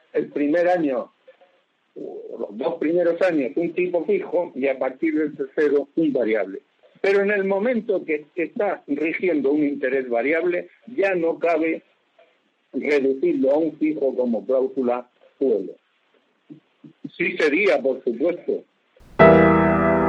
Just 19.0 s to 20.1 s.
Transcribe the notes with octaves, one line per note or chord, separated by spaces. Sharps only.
E2 E3 G3 A#3 E5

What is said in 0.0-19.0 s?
el primer año, los dos primeros años, un tipo fijo y a partir del tercero un variable. Pero en el momento que está rigiendo un interés variable, ya no cabe reducirlo a un fijo como cláusula suelo. Sí sería, por supuesto,